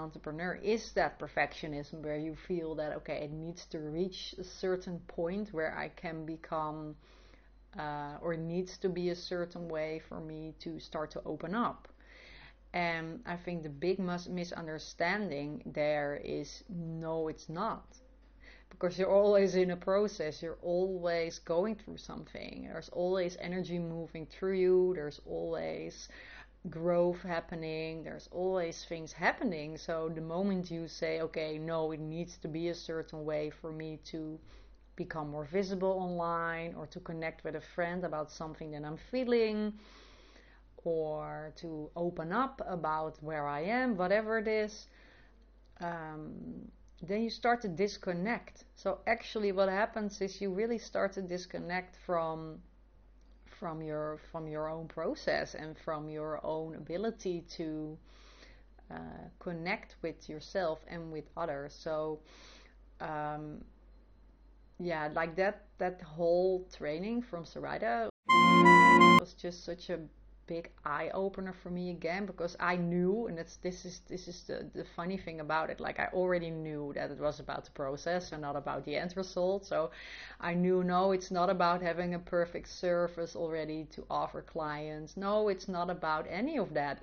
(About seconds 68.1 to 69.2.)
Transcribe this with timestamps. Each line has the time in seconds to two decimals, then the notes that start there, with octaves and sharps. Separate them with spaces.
68.29 G#2 F3 A#3 C#4 F4 C6
68.65 B5
69.00 C6